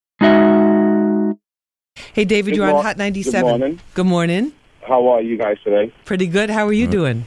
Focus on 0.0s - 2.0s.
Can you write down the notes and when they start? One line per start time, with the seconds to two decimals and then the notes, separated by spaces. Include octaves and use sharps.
0.21 G#3 D#4 F#4 E5